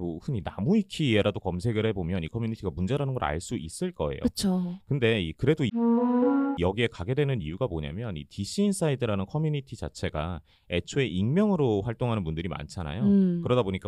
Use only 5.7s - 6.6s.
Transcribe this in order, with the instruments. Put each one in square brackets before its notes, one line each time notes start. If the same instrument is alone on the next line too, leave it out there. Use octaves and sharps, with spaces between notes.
[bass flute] A#3
B3
C#4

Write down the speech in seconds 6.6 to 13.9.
여기에 가게 되는 이유가 뭐냐면 이 DC 인사이드라는 커뮤니티 자체가 애초에 익명으로 활동하는 분들이 많잖아요. 음. 그러다 보니까